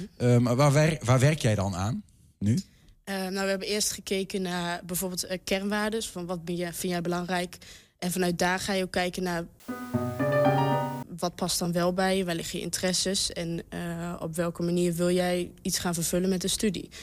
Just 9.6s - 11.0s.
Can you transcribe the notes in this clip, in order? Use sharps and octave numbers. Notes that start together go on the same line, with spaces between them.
B3
B2
C#3 D5
D5
C#3 G5
A#5
B3